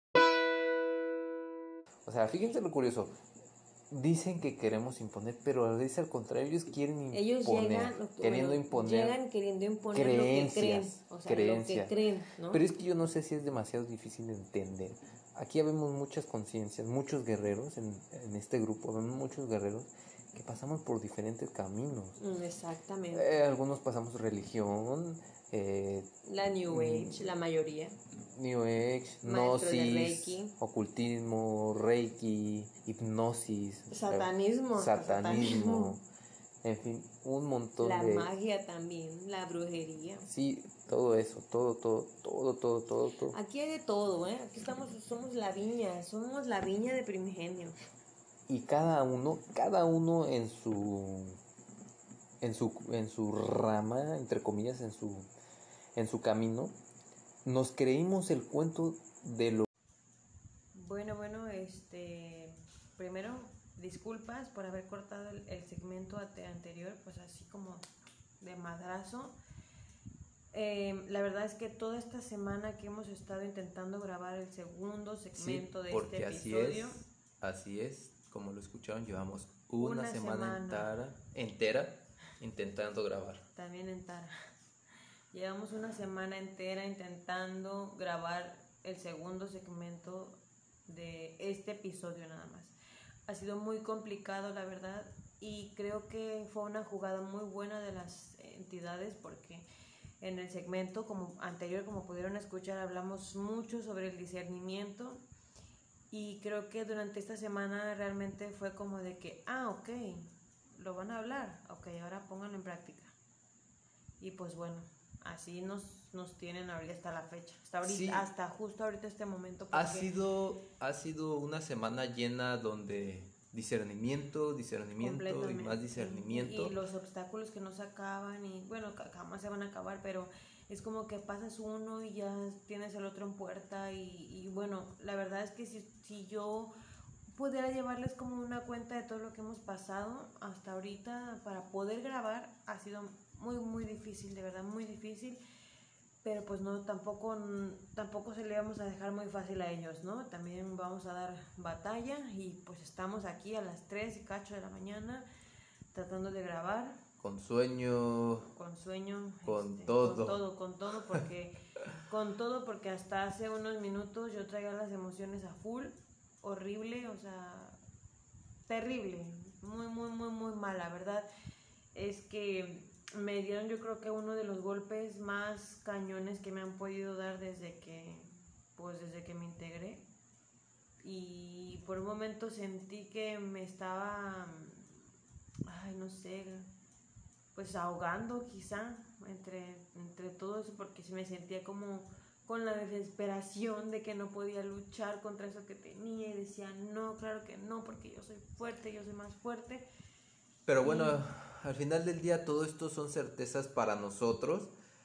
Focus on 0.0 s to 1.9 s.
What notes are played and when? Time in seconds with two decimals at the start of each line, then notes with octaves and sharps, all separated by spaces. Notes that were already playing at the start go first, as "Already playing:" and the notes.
0.15 E4 B4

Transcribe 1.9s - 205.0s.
o sea, fíjense lo curioso, dicen que queremos imponer, pero dice al contrario, ellos quieren imponer, ellos llegan, queriendo imponer, llegan queriendo imponer creencias, lo que creen, o sea, creencias. Lo que creen, ¿no? Pero es que yo no sé si es demasiado difícil de entender. Aquí vemos muchas conciencias, muchos guerreros en, en este grupo, vemos muchos guerreros que pasamos por diferentes caminos. Mm, exactamente. Eh, algunos pasamos religión. Eh, la New mm, Age, la mayoría. New Age, gnosis, ocultismo, reiki, hipnosis. Satanismo. Satanismo. En fin, un montón de... La magia también, la brujería. Sí, todo eso, todo, todo, todo, todo, todo, todo. Aquí hay de todo, ¿eh? Aquí estamos, somos la viña, somos la viña de primigenio y cada uno, cada uno en su en su en su rama, entre comillas, en su en su camino, nos creímos el cuento de lo Bueno, bueno, este primero disculpas por haber cortado el, segmento anterior, pues así como de madrazo. Em, la verdad es que toda esta semana que hemos estado intentando grabar el segundo segmento de este episodio. Así es, así es como lo escucharon, llevamos una, semana, Entera, entera intentando grabar. También en Tara. Llevamos una semana entera intentando grabar el segundo segmento de este episodio nada más. Ha sido muy complicado, la verdad, y creo que fue una jugada muy buena de las entidades porque en el segmento como anterior, como pudieron escuchar, hablamos mucho sobre el discernimiento y creo que durante esta semana realmente fue como de que, ah, ok, lo van a hablar, ok, ahora pónganlo en práctica. Y pues bueno, así nos, nos tienen ahorita hasta la fecha, hasta, ahorita, hasta justo ahorita este momento. Ha, sido, ha sido una semana llena donde discernimiento, discernimiento y más discernimiento. Y, y, los obstáculos que no se acaban y bueno, jamás se van a acabar, pero es como que pasas uno y ya tienes el otro en puerta y, bueno, la verdad es que si, si yo pudiera llevarles como una cuenta de todo lo que hemos pasado hasta ahorita para poder grabar ha sido muy muy difícil, de verdad muy difícil, pero pues no tampoco tampoco se le vamos a dejar muy fácil a ellos, ¿no? También vamos a dar batalla y pues estamos aquí a las 3 y cacho de la mañana tratando de grabar con sueño. Con sueño. Con este, todo. Con todo, con todo, porque, con todo, porque hasta hace unos minutos yo traía las emociones a full, horrible, o sea, terrible, muy, muy, muy, muy mala, verdad. Es que me dieron yo creo que uno de los golpes más cañones que me han podido dar desde que pues desde que me integré. Y por un momento sentí que me estaba, ay, no sé, pues ahogando quizá entre, entre todo eso, porque me sentía como con la desesperación de que no podía luchar contra eso que tenía y decía, no, claro que no, porque yo soy fuerte, yo soy más fuerte. Pero bueno, al final del día todo esto son certezas para nosotros.